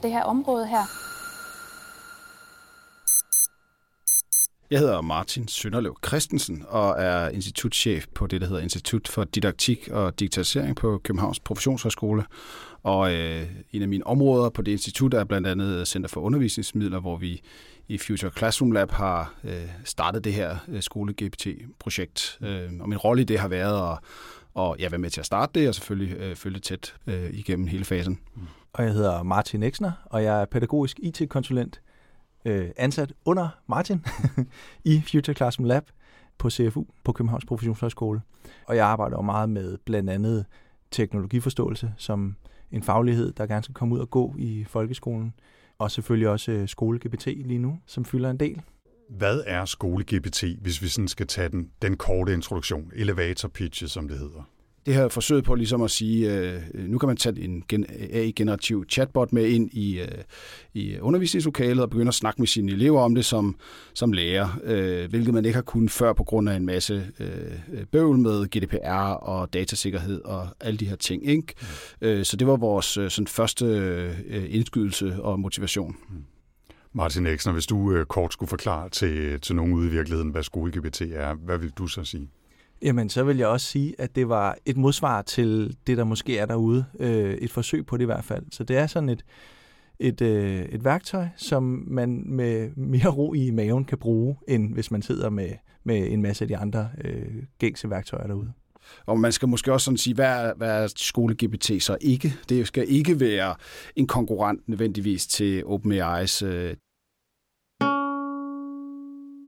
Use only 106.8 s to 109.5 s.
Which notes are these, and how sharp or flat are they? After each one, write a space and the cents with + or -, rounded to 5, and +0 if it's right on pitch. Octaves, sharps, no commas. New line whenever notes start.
C#4 +25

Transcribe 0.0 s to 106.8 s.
det her område her. Jeg hedder Martin Sønderlev Christensen og er institutchef på det, der hedder Institut for Didaktik og Digitalisering på Københavns Professionshøjskole. Og øh, en af mine områder på det institut er blandt andet Center for Undervisningsmidler, hvor vi i Future Classroom Lab har øh, startet det her øh, skole-GPT-projekt. Øh, og min rolle i det har været at og ja, være med til at starte det, og selvfølgelig øh, følge tæt øh, igennem hele fasen. Mm. Og jeg hedder Martin Eksner, og jeg er pædagogisk IT-konsulent, øh, ansat under Martin i Future Classroom Lab på CFU på Københavns Professionshøjskole. Og jeg arbejder jo meget med blandt andet teknologiforståelse som en faglighed, der gerne skal komme ud og gå i folkeskolen. Og selvfølgelig også øh, skole-GPT lige nu, som fylder en del. Hvad er skole-GPT, hvis vi sådan skal tage den, den korte introduktion, elevator pitchet, som det hedder? Det her forsøg på ligesom at sige, øh, nu kan man tage en gen- AI-generativ chatbot med ind i, øh, i undervisningslokalet og begynde at snakke med sine elever om det som, som lærer, øh, hvilket man ikke har kunnet før på grund af en masse øh, bøvl med GDPR og datasikkerhed og alle de her ting. Ikke? Mm. Øh, så det var vores sådan første øh, indskydelse og motivation. Mm. Martin Eksner, hvis du øh, kort skulle forklare til, til nogen ude i virkeligheden, hvad skole-GPT er, hvad vil du så sige? Jamen, så vil jeg også sige, at det var et modsvar til det, der måske er derude. Øh, et forsøg på det i hvert fald. Så det er sådan et, et, øh, et værktøj, som man med mere ro i maven kan bruge, end hvis man sidder med, med en masse af de andre øh, gængse værktøjer derude. Og man skal måske også sådan sige, hvad er, hvad er skole-GPT så ikke? Det skal ikke være en konkurrent nødvendigvis til OpenAI's uh, øh,